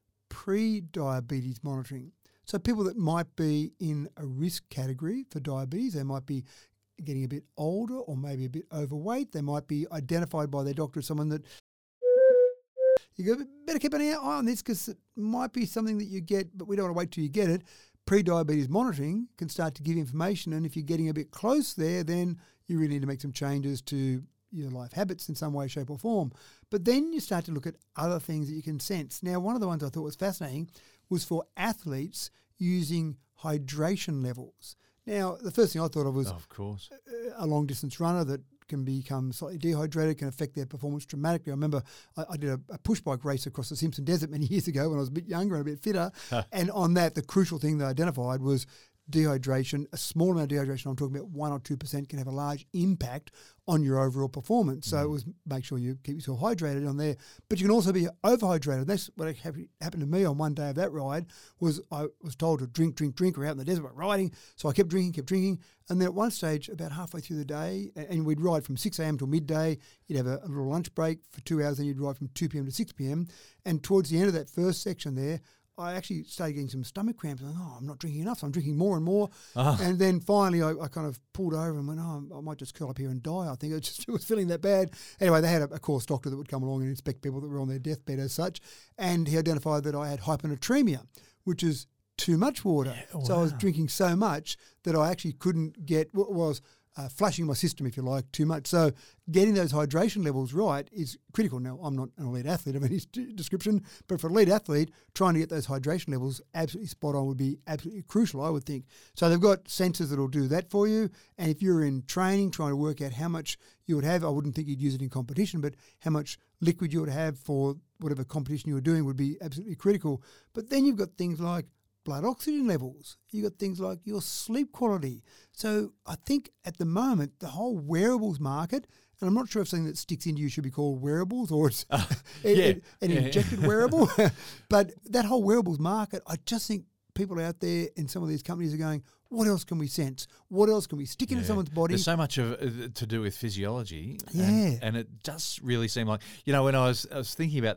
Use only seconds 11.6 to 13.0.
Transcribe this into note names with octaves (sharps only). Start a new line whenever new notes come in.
B4
C5
B4
C5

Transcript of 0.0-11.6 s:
pre diabetes monitoring. So, people that might be in a risk category for diabetes, they might be getting a bit older or maybe a bit overweight. They might be identified by their doctor as someone that